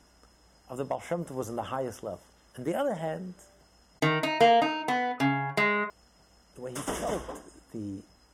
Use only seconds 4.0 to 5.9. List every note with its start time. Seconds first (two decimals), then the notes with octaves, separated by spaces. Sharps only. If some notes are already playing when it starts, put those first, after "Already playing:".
4.02 D#3
4.23 D#4
4.41 A#3
4.62 D#4
4.88 B3
5.20 C#3
5.57 G#3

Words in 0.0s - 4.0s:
of the Baal was in the highest level. On the other hand,